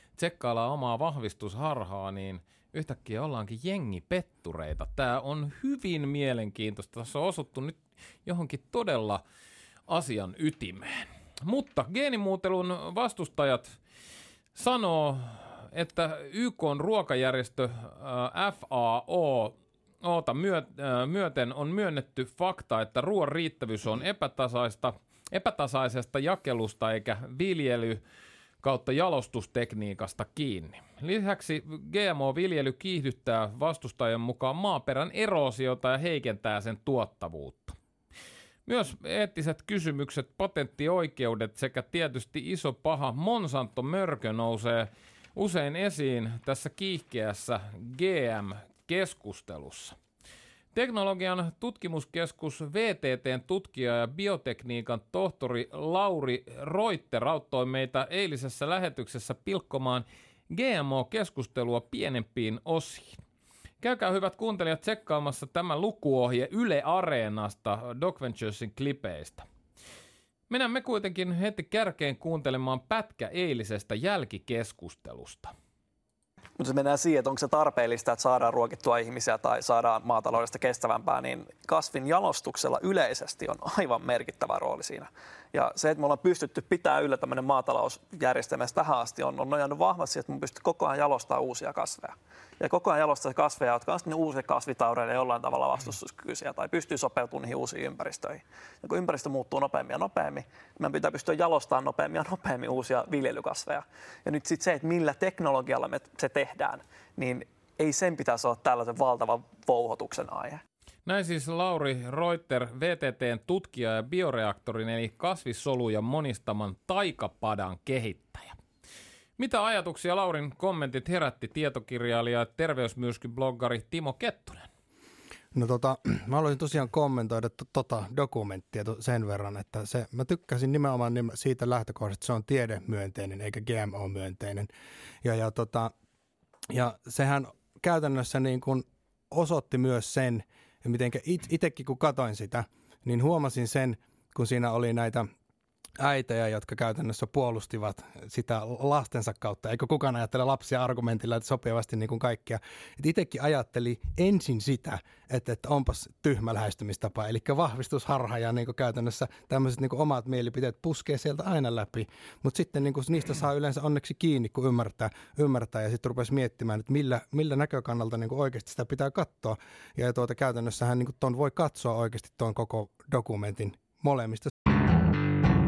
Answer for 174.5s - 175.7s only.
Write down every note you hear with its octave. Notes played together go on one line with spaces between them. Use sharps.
C#2 G2 B2
G#1 E2 E3 G3
G2 D3
G1 C2 F#2 E3